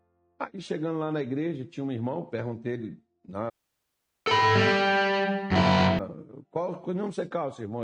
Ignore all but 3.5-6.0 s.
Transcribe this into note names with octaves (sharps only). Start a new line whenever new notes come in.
A4 B5
G3
F#2 E4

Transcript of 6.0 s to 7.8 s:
qual, qual número você calça, irmão?